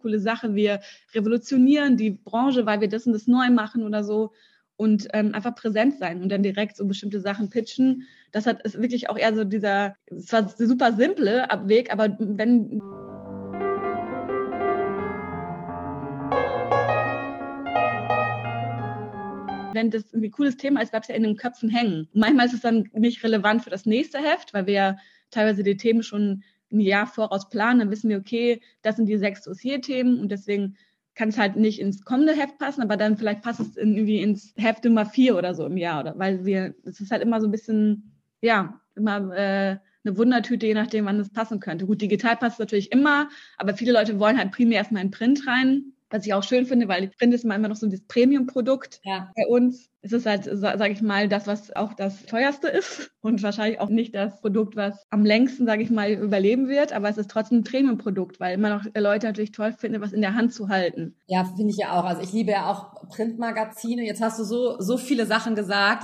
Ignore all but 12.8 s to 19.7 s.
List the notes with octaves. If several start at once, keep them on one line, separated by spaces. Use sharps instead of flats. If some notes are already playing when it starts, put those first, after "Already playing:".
Already playing: G3
G1
G1
G2
G3
F4
G2 G4
G#1 G4
F4
G#1
F4
C4
C4 G4
G#1
F4
G4
G#1 F4
G4
G3
F2 G#4
F2
F3
F3
F2
C#3
C#3
F2
C#5
F4 C5
A#2 C5
A#2 C#5
F4 D#5
C#4
F4
C#4
C#4
F5
A#2 D#5
G#3
A#2 D#5
A#2
A#2 F5
C4
G#3 G#5
G#3
G3 G#5
C#4
G3 G5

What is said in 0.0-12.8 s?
coole Sache, wir revolutionieren die Branche, weil wir das und das neu machen oder so und ähm, einfach präsent sein und dann direkt so bestimmte Sachen pitchen. Das hat ist wirklich auch eher so dieser, es war super simple Weg, aber wenn,